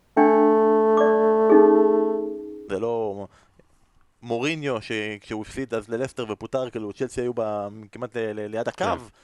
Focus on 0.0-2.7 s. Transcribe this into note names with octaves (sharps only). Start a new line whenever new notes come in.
A3 D4 G5
D5 D6
C#4 D#4 G#4